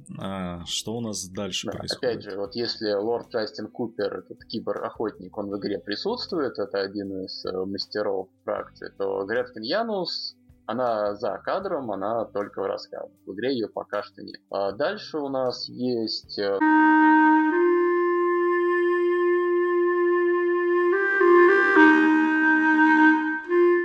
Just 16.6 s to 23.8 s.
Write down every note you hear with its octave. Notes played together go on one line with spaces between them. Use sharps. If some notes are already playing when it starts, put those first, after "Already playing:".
Already playing: D#4
F4
G4
F4
G4
D#4
F4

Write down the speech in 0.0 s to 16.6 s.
А, что у нас дальше да, происходит? Опять же, вот если лорд Джастин Купер, этот кибер-охотник, он в игре присутствует, это один из э, мастеров фракции, то Греткин Янус она за кадром, она только в рассказе. В игре ее пока что нет. А дальше у нас есть, э,